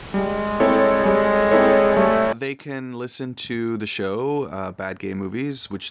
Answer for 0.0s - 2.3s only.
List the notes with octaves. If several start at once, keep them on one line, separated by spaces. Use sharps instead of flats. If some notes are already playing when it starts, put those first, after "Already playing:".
G3 G#3
C4 E4 A4 C#5
G3 G#3
C4 E4 A4 C#5
G3 A3